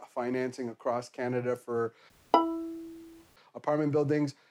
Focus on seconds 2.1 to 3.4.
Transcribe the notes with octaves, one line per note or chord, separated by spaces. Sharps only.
E4 B5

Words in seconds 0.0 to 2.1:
financing across Canada for